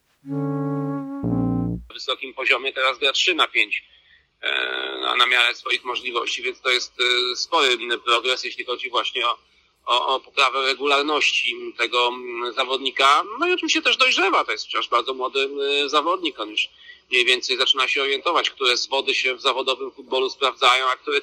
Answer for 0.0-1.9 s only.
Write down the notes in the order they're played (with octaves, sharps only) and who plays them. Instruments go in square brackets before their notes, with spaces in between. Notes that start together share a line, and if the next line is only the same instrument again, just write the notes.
[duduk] D3 [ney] C#4
[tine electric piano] A#1 [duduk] C4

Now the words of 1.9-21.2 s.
wysokim poziomie, teraz gra trzy na pięć e, na miarę swoich możliwości, więc to jest spory progres, jeśli chodzi właśnie o, o, o poprawę regularności tego zawodnika. No i oczywiście też dojrzewa, to jest wciąż bardzo młody zawodnik, on już mniej więcej zaczyna się orientować, które z wody się w zawodowym futbolu sprawdzają, a które